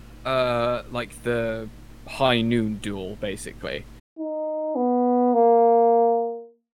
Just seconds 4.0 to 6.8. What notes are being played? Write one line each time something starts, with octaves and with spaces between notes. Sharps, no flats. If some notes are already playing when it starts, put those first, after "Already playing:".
D#4
B3
A#3